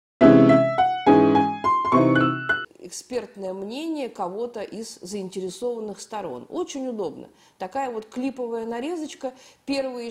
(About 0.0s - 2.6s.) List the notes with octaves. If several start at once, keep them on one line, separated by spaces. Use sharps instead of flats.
C3 E3 G#3 C#4 E5
E5
F#5
G#2 E3 G#3 C#4 G#5
G#5
C6
C6
C3 E3 C4 D#4 C#6
F#6
E6
F#6